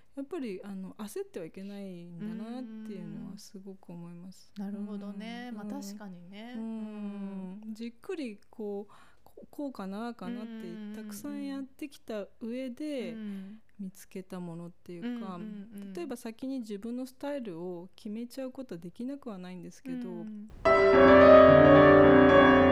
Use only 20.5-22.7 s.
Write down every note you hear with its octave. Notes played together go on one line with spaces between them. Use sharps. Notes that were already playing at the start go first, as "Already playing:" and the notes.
G3 E5
F2 C#5
D5
F2 D#5
D3
C#5
G3 D5
F2
F2 C#5